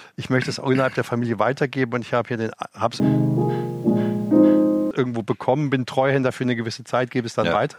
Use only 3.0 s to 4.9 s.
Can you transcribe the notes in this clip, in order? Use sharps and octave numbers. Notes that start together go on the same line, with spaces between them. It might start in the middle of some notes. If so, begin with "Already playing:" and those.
Already playing: F2 C3 D#3 G#3
F3 A#3 F4 G#4
A#2 F3 G#3
F3 G#3 C4 D#4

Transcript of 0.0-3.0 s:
ich möchte es auch innerhalb der Familie weitergeben und ich habe hier den, habe es